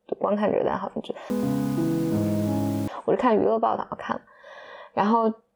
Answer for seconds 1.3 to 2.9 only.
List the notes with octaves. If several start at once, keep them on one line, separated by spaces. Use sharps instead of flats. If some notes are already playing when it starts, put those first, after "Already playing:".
Already playing: G#3 B3
C#3
E3
G#2
C#4